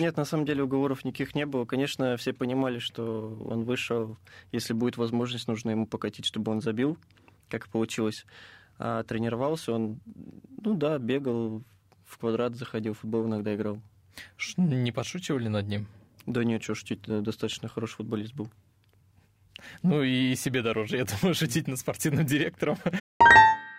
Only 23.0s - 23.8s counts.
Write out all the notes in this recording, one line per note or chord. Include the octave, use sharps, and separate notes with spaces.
A#5
G6
A#6
A5